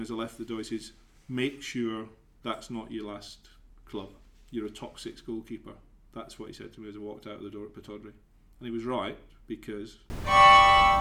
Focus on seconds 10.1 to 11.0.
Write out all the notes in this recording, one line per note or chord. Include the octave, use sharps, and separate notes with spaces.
D5 G5 B5 C#6 E6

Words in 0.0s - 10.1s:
as I left the door is, make sure that's not your last club. You're a top six goalkeeper. That's what he said to me as I walked out of the door at Pittodrie. And he was right because